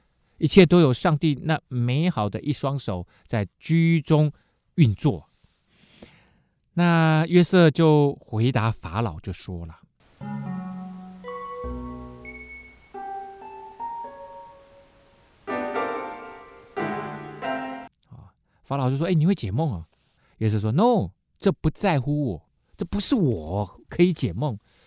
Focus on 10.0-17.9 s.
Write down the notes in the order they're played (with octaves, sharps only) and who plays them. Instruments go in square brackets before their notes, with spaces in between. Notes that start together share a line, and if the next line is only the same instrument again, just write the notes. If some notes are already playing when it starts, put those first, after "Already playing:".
[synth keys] C#3 G#3
F#3
B4 C#6
B1
C#7
[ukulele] G4
A5
A#5
C#5
[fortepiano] B3 D4 D#4 G4
G4 A4 A#4 C5 F5 D6
D3 G#3 E4 F#4 G4
C4 E5 F5 G5 A#5